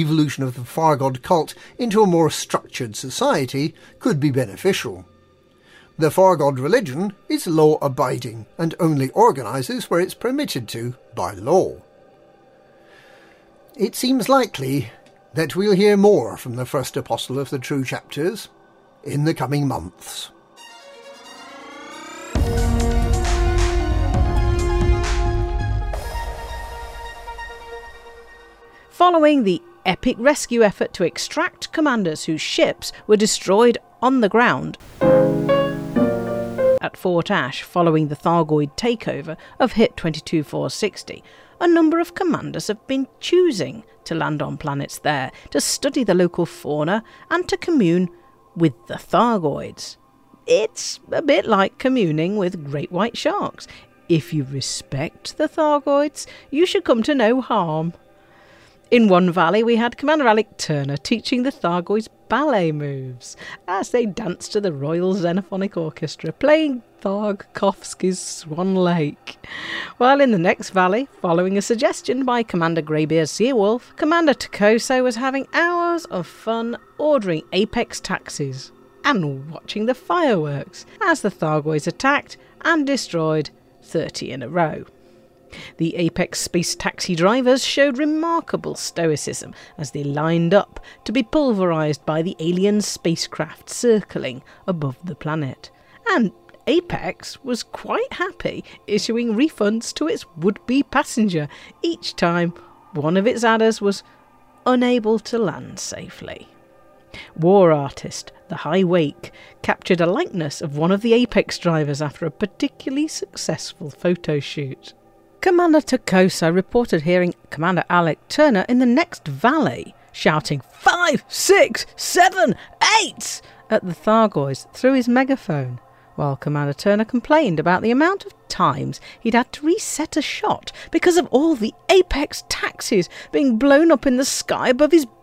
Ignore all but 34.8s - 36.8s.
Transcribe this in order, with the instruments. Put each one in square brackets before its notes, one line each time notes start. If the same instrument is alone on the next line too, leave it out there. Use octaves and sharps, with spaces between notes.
[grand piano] C#3 E3 G#3 C5
C#5
A#2 F#3 A#3 D5
D5
C5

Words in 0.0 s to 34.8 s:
evolution of the Thargoid cult into a more structured society could be beneficial. The Thargoid religion is law abiding and only organises where it's permitted to by law. It seems likely that we'll hear more from the first apostle of the true chapters in the coming months. Following the epic rescue effort to extract commanders whose ships were destroyed on the ground